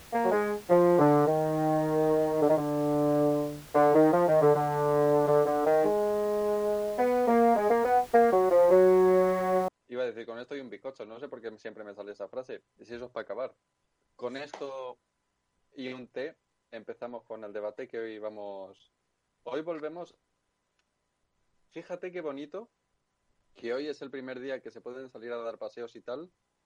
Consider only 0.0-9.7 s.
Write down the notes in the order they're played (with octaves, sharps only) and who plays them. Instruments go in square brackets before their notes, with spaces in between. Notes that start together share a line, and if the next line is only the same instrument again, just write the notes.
[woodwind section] A#3
F#3
G#3
F3
D3
D#3
D3
D#3
D3
D3
D#3
F3
D#3
D3
D3
D3
D3
D#3
G#3
B3
A#3
G#3
A#3
B3
A#3
F#3
F3
F#3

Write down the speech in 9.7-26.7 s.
iba a decir, con esto y un bizcocho, no sé por qué siempre me sale esa frase, si eso es para acabar. Con esto y un té, empezamos con el debate que hoy vamos. Hoy volvemos. Fíjate qué bonito que hoy es el primer día que se pueden salir a dar paseos y tal.